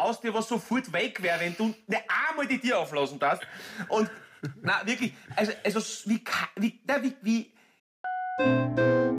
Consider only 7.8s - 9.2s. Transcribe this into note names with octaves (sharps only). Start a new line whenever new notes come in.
F#5 F#6
B2 A3 C4 D4 C5 E5
B2 B3 C4 E4 G#4 C5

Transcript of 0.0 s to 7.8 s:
Haustier, was sofort weg wäre, wenn du ne, einmal die Tier auflassen darfst. Und, na, wirklich, also, also, wie, wie, na, wie, wie,